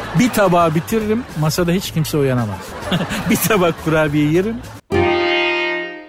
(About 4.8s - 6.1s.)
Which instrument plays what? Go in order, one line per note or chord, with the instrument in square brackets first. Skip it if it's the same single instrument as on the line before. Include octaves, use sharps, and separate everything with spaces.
[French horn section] F3 D#4 [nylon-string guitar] F4 G4